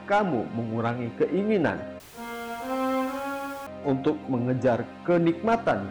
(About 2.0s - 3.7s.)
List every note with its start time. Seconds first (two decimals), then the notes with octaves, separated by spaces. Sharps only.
2.15 A#3
2.63 C4
3.10 C#4